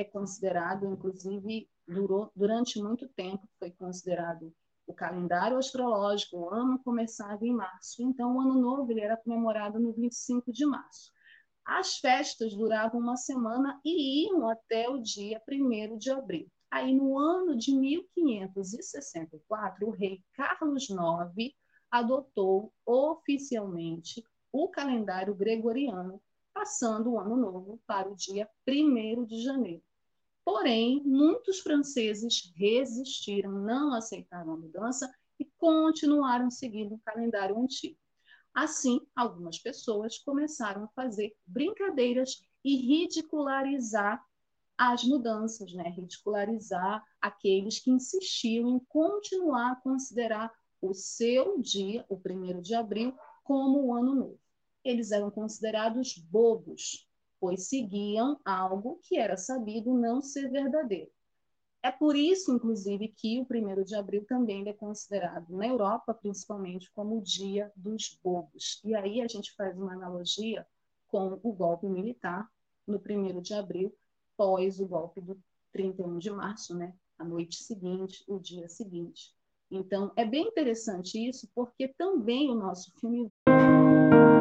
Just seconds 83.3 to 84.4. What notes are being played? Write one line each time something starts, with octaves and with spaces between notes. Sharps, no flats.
D#3 C4 C5
D#3
D#3
D#3 A#3 A#4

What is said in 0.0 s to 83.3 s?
considerado, inclusive, durou, durante muito tempo, foi considerado o calendário astrológico, o ano começava em março. Então, o Ano Novo ele era comemorado no 25 de março. As festas duravam uma semana e iam até o dia 1 de abril. Aí, no ano de 1564, o rei Carlos IX adotou oficialmente o calendário gregoriano, passando o ano novo para o dia 1 de janeiro. Porém, muitos franceses resistiram, não aceitaram a mudança e continuaram seguindo o calendário antigo. Assim, algumas pessoas começaram a fazer brincadeiras e ridicularizar as mudanças, né? ridicularizar aqueles que insistiam em continuar a considerar o seu dia, o primeiro de abril, como o ano novo. Eles eram considerados bobos, pois seguiam algo que era sabido não ser verdadeiro. É por isso, inclusive, que o 1 de abril também é considerado, na Europa, principalmente, como o dia dos bobos. E aí a gente faz uma analogia com o golpe militar no 1 de abril, pós o golpe do 31 de março, né? a noite seguinte, o dia seguinte. Então, é bem interessante isso, porque também o nosso filme